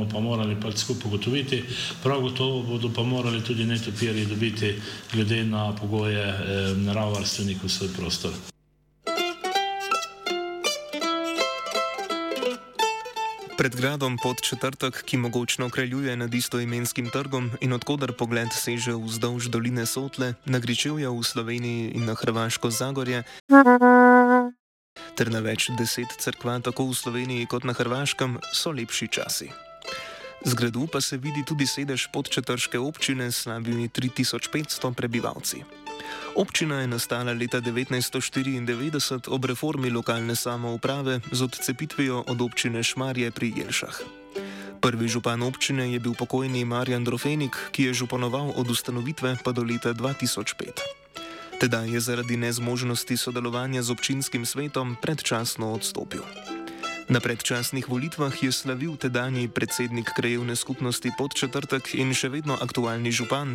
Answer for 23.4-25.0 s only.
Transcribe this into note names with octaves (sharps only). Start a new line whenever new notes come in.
C#4
B3
B3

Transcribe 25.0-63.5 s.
ter na več deset crkva tako v Sloveniji kot na Hrvaškem, so lepši časi. Z gradu pa se vidi tudi sedež podčetrške občine s slabimi 3500 prebivalci. Občina je nastala leta 1994 ob reformi lokalne samouprave z odcepitvijo od občine Šmarje pri Jelšah. Prvi župan občine je bil pokojni Marjan Drofenik, ki je županoval od ustanovitve pa do leta 2005. Tedaj je zaradi nezmožnosti sodelovanja z občinskim svetom predčasno odstopil. Na predčasnih volitvah je slavil tedajni predsednik krajevne skupnosti podčetrtek in še vedno aktualni župan